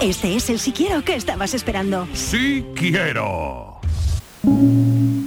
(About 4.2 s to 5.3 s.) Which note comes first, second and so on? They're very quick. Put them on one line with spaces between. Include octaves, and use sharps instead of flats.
G#3 C#4 A#2